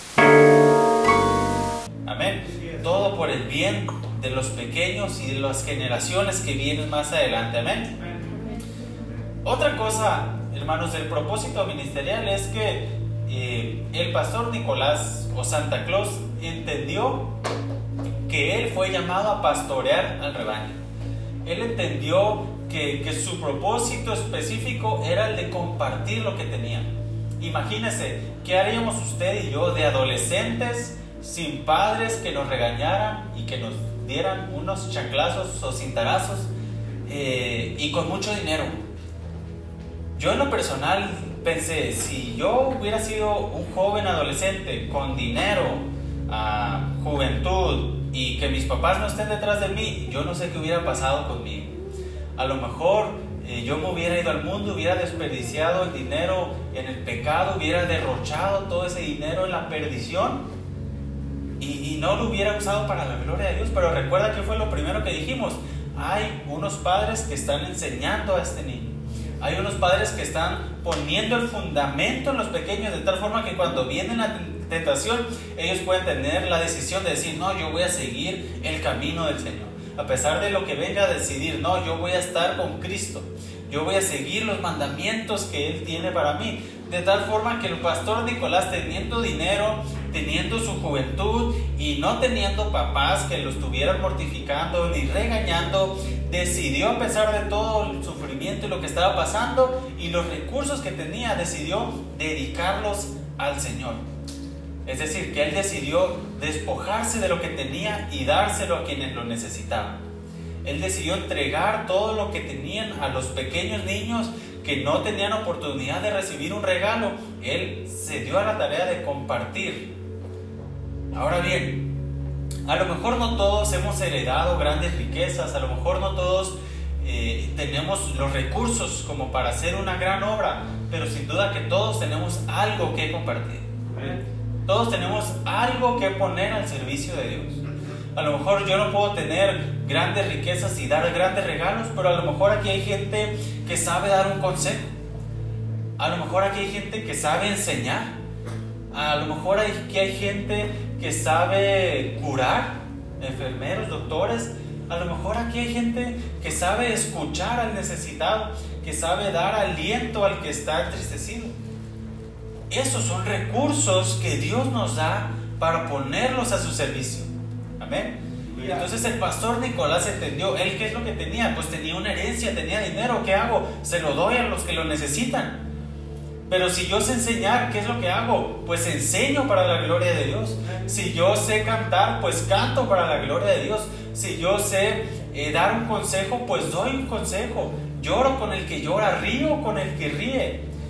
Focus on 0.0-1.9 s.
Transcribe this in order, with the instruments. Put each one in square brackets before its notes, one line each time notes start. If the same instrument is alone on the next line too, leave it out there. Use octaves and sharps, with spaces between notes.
[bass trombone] D3 [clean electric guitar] A#3 D#4 C#5 [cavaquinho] E4 [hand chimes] G4 A4
[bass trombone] G1 [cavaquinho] B4 C#6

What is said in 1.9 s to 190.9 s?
Amén. Todo por el bien de los pequeños y de las generaciones que vienen más adelante. Amén. Otra cosa, hermanos, del propósito ministerial es que eh, el pastor Nicolás o Santa Claus entendió que él fue llamado a pastorear al rebaño. Él entendió que, su propósito específico era el de compartir lo que tenía. Imagínese, ¿qué haríamos usted y yo de adolescentes sin padres que nos regañaran y que nos dieran unos chanclazos o cintarazos eh, y con mucho dinero? Yo en lo personal pensé, si yo hubiera sido un joven adolescente con dinero, a juventud, y que mis papás no estén detrás de mí, yo no sé qué hubiera pasado conmigo. A lo mejor eh, yo me hubiera ido al mundo, hubiera desperdiciado el dinero en el pecado, hubiera derrochado todo ese dinero en la perdición y, y no lo hubiera usado para la gloria de Dios. Pero recuerda que fue lo primero que dijimos. Hay unos padres que están enseñando a este niño. Hay unos padres que están poniendo el fundamento en los pequeños de tal forma que cuando vienen a tentación, ellos pueden tener la decisión de decir, no, yo voy a seguir el camino del Señor. A pesar de lo que venga a decidir, no, yo voy a estar con Cristo. Yo voy a seguir los mandamientos que Él tiene para mí. De tal forma que el pastor Nicolás, teniendo dinero, teniendo su juventud y no teniendo papás que lo estuvieran mortificando ni regañando, decidió a pesar de todo el sufrimiento y lo que estaba pasando y los recursos que tenía, decidió dedicarlos al Señor. Es decir, que él decidió despojarse de lo que tenía y dárselo a quienes lo necesitaban. Él decidió entregar todo lo que tenían a los pequeños niños que no tenían oportunidad de recibir un regalo. Él se dio a la tarea de compartir. Ahora bien, A lo mejor no todos hemos heredado grandes riquezas, a lo mejor no todos eh, tenemos los recursos como para hacer una gran obra, pero sin duda que todos tenemos algo que compartir. Todos tenemos algo que poner al servicio de Dios. A lo mejor yo no puedo tener grandes riquezas y dar grandes regalos, pero a lo mejor aquí hay gente que sabe dar un consejo. A lo mejor aquí hay gente que sabe enseñar. A lo mejor aquí hay gente que sabe curar, enfermeros, doctores. A lo mejor aquí hay gente que sabe escuchar al necesitado, que sabe dar aliento al que está entristecido. Esos son recursos que Dios nos da para ponerlos a su servicio. Amén. Entonces el pastor Nicolás entendió, él qué es lo que tenía, pues tenía una herencia, tenía dinero, ¿qué hago? Se lo doy a los que lo necesitan. Pero si yo sé enseñar, ¿qué es lo que hago? Pues enseño para la gloria de Dios. Si yo sé cantar, pues canto para la gloria de Dios. Si yo sé eh, dar un consejo, pues doy un consejo. Lloro con el que llora, río con el que ríe.